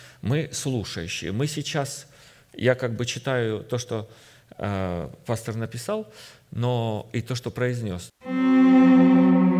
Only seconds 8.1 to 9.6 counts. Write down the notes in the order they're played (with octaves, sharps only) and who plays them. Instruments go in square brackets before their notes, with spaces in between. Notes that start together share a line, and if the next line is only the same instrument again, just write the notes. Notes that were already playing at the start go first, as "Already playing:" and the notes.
[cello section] F#3 [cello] C4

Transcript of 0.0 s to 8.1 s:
Мы слушающие. Мы сейчас, я как бы читаю то, что э, пастор написал, но и то, что произнес.